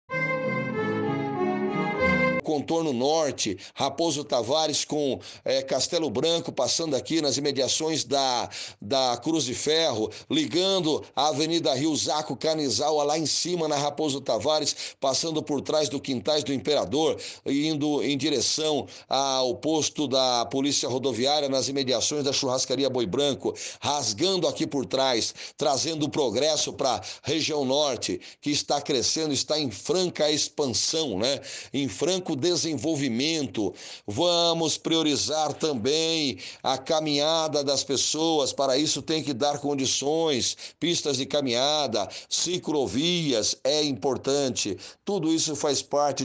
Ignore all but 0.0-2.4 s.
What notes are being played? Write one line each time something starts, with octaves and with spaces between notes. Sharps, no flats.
D#3 A3 C#4 C5
C3 D#3 F#3 A3 C5
A2 E3 G#3 C#4 A4
C#3 E3 A3 G#4
C#3 G#3 D#4 F#4
D#3 F#3 A3 G#4
E2 D#3 F#3 C5